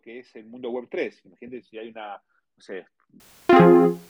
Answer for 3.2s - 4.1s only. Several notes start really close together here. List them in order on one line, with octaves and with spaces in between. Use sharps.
F4 C4 G#4 F3